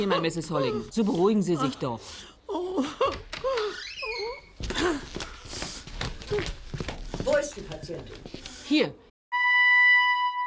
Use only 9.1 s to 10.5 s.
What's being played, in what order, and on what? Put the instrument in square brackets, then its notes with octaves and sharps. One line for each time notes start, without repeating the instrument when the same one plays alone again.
[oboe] B5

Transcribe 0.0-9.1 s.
jemand, Mrs. Holligan. So beruhigen Sie sich doch. Wo ist die Patientin? Hier,